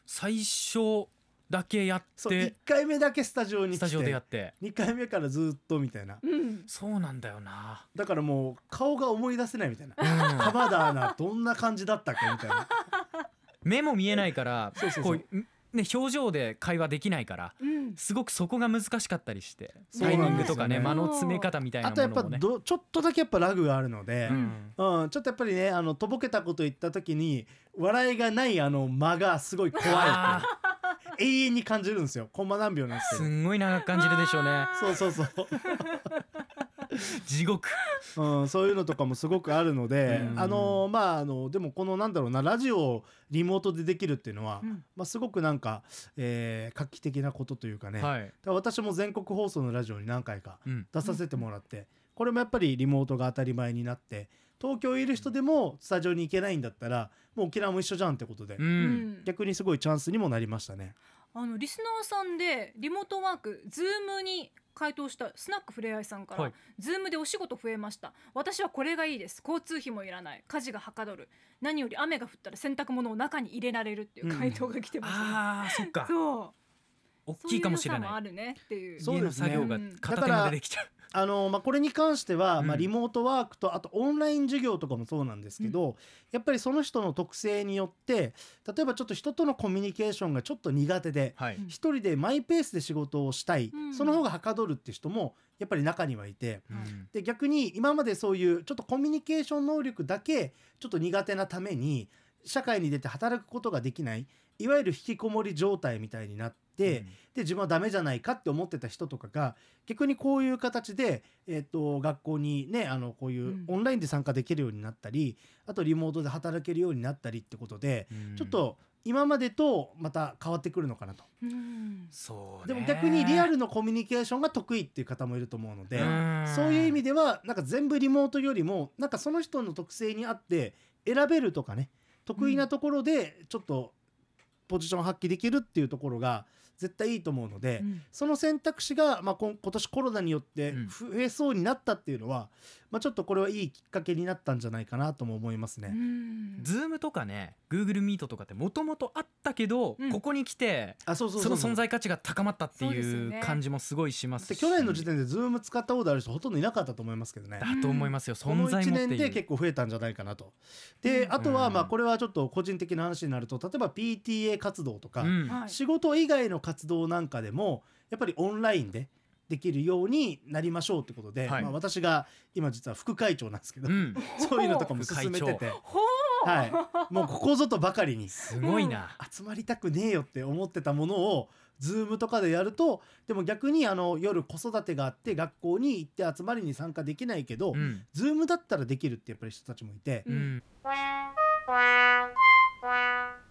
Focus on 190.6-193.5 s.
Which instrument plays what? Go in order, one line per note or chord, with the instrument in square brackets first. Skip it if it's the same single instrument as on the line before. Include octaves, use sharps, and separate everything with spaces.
[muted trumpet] C#4
D#5
B3
C6
B3